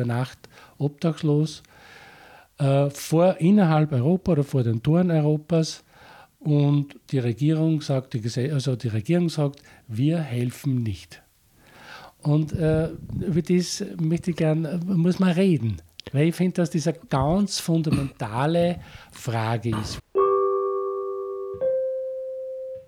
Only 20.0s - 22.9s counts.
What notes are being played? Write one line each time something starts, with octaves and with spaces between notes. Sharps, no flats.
G4 B4 C#6 D6
C5